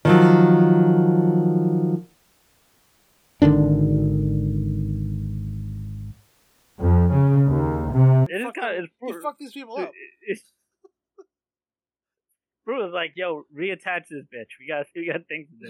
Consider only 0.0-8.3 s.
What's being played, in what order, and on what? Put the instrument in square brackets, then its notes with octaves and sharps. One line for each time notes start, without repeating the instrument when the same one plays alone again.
[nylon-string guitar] D#3 F3 F#3
[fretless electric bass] G#1 D3 D#3 D4
[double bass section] F2
C#3
D#2
C3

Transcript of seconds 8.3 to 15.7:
Is fucked them- he fucked these people up. It's, brutal's like, yo, reattach this bitch. We got, we got things to do.